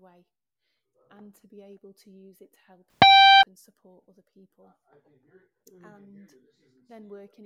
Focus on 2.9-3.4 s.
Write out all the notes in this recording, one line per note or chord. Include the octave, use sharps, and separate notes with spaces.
G5